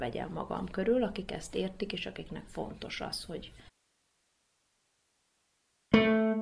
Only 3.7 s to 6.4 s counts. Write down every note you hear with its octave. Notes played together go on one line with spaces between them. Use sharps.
A3